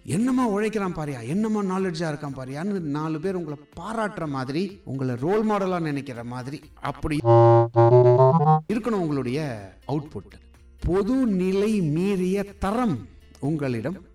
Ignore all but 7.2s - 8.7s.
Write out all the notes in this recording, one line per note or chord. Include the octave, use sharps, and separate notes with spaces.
A#2
A#2
B2
B2
C3
E3
D3
D#3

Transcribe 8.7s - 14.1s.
இருக்கணும் உங்களுடைய அவுட்புட் பொது நிலை மீறிய தரம் உங்களிடம்